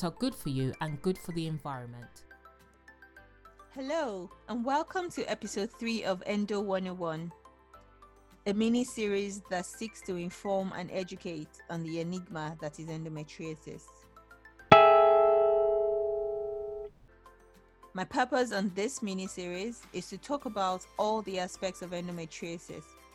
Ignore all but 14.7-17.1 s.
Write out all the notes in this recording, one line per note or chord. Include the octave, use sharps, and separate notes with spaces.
G#4 A4 E5 G5 G#5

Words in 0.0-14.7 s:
are good for you and good for the environment. Hello, and welcome to episode 3 of Endo 101, a mini series that seeks to inform and educate on the enigma that is endometriosis.